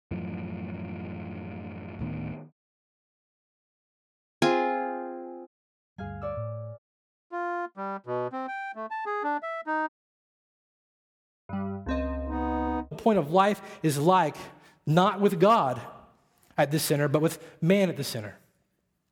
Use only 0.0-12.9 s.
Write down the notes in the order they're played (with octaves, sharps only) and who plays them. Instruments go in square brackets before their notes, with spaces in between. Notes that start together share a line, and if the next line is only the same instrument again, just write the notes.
[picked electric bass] F#2 A2 E3 F3
D1 A2 D#3 B3
[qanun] C4 F4 G#4 G#5
[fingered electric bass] D2 G2 G3 [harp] G#4 F5 G#5
[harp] C#5 D5 E6
[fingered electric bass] A2
[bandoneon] F4
G3
B2
C4
G5
A3
A5
G#4
D4
E5
D#4
[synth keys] G2 G3
C#2 C4 D#5
[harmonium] B3 D#4